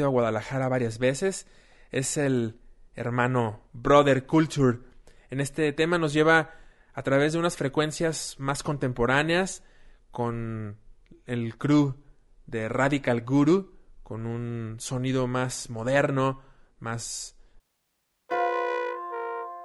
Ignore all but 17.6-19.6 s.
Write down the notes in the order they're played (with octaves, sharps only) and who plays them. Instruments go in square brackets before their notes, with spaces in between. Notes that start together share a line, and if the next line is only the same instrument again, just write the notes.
[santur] F4 C5 [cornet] B4
[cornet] A#4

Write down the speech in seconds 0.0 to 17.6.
a Guadalajara varias veces. Es el hermano Brother Culture. En este tema nos lleva a través de unas frecuencias más contemporáneas con el crew de Radical Guru, con un sonido más moderno, más